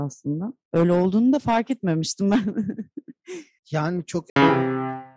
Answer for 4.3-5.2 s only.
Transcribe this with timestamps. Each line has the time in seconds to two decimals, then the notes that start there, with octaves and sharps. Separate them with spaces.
4.36 C#3
4.42 E3
4.48 C3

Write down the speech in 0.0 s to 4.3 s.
aslında. Öyle olduğunu da fark etmemiştim ben. yani çok